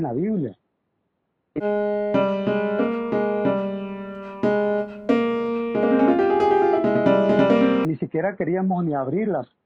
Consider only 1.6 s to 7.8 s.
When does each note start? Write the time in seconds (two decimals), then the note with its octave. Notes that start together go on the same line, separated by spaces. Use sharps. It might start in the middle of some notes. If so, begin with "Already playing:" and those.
Already playing: G#3
2.14 G3
2.47 G#3
2.79 A#3
3.12 G#3
3.45 G3
4.43 G#3
5.09 A#3
5.75 G#3
5.83 A#3
5.91 C4
5.99 C#4
6.08 F4
6.19 G4
6.30 G#4
6.40 G#4
6.51 G4
6.62 F4
6.73 E4
6.84 G#3
6.95 G#3
7.06 G3
7.29 G#3
7.39 G3
7.50 A#3
7.61 C4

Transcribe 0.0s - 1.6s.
en la Biblia, y